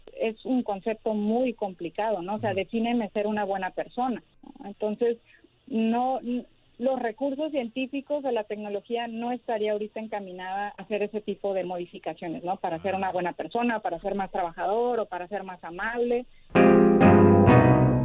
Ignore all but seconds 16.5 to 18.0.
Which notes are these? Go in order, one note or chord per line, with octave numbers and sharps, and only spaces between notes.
F3 G#3 C4 G4
G2 F3 G#3 C4
C2 B2 B3 D#4